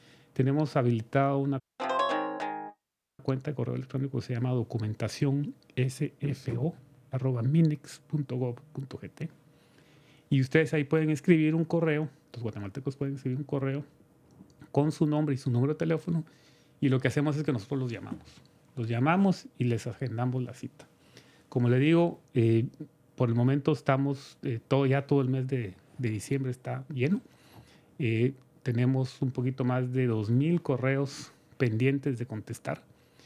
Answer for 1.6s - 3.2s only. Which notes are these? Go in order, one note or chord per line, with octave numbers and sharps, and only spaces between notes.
C3 F3 C4
C5
C#5
D#3 G#3 C4
D#3 G#3